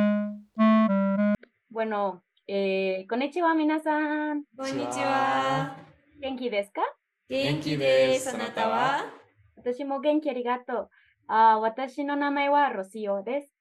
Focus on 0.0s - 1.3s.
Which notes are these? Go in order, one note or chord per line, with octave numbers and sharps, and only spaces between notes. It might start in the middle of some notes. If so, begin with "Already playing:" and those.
Already playing: G#3
A3
G3
G#3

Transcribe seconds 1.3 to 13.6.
bueno, eh, konnichiwa minasan. Konnichiwa. Genki desu ka? Genki desu, anata wa? Watashi mo genki arigato. Ah, watashi no namae wa Rocío desu.